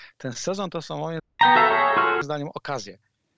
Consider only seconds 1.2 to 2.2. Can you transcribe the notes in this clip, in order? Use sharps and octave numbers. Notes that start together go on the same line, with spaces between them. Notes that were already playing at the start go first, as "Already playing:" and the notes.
B3 G5 A#5
F#4 A4 E5 F5
G#4 C#5
F4 F#4 A4 F6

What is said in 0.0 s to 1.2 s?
Ten sezon to są moim